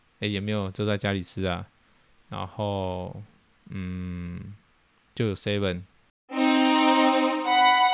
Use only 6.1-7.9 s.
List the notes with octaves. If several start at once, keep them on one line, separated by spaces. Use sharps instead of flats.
C4 D#4
F#5 B5